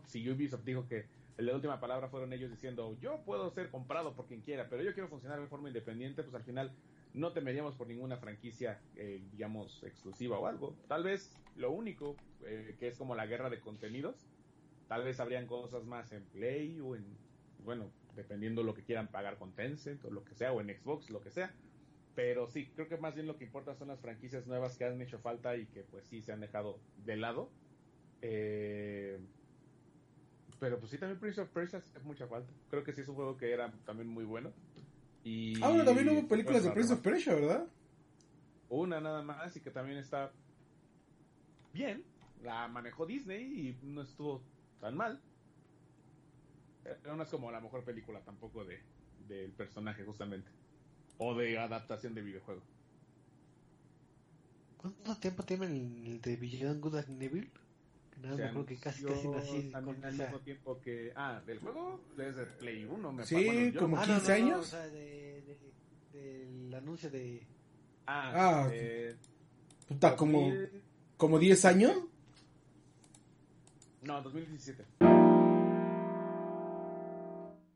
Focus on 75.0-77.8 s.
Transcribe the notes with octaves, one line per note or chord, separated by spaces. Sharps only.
F3 G3 A#3 D#4 E4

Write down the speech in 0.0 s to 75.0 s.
Si Ubisoft dijo que la última palabra fueron ellos diciendo, yo puedo ser comprado por quien quiera, pero yo quiero funcionar de forma independiente, pues al final no temeríamos por ninguna franquicia, eh, digamos, exclusiva o algo. Tal vez lo único, eh, que es como la guerra de contenidos, tal vez habrían cosas más en Play o en, bueno, dependiendo lo que quieran pagar con Tencent o lo que sea, o en Xbox, lo que sea. Pero sí, creo que más bien lo que importa son las franquicias nuevas que han hecho falta y que pues sí se han dejado de lado. Eh, pero pues sí, también Prince of Persia hace mucha falta. Creo que sí es un juego que era también muy bueno. Y, Ah, bueno, también hubo películas de Prince of Persia, ¿verdad? Una nada más y que también está bien. La manejó Disney y no estuvo tan mal. Pero no es como la mejor película tampoco de del personaje justamente. O de adaptación de videojuego. ¿Cuánto tiempo tiene el, el de Beyond Good and Evil? Que nada, Se me acuerdo que casi, casi nací también con al esa... mismo tiempo que... Ah, del juego desde Play 1 me Sí, bueno, como Ah, no, 15 no, no, años. o sea, de, de- del anuncio de... Ah, Ah, Puta, como, 2000 como 10 años. No, 2017.